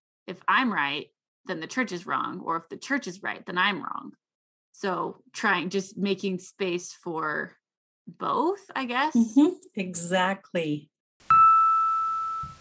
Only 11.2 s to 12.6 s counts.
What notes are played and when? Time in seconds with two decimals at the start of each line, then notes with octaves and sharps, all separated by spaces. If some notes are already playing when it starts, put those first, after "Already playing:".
11.30 E6